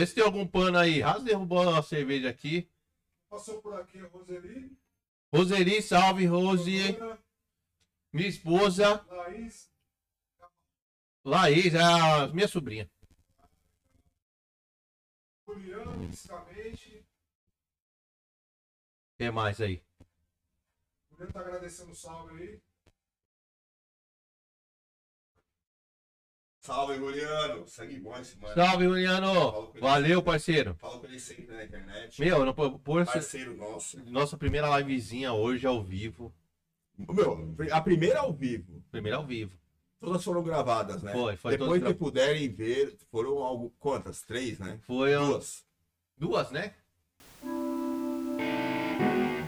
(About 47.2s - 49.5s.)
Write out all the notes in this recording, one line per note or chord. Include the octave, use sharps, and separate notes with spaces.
C4 D4 E4
D#4 A4
D#2 G#3 B3 F#4